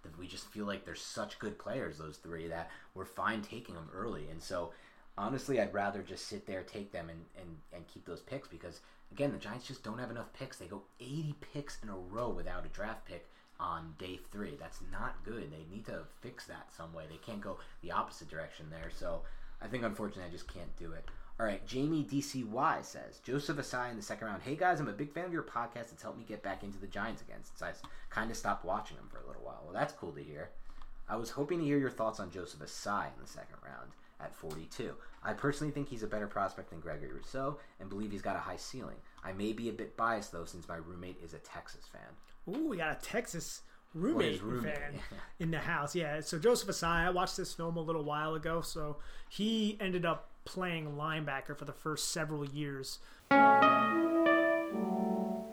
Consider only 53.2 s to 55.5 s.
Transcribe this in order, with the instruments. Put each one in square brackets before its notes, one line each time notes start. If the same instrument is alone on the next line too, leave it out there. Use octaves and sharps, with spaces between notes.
[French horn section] B2 A3 [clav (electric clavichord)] C#4
[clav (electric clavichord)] D#5
[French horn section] E4
[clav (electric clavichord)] D5
[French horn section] F#3 G3 A3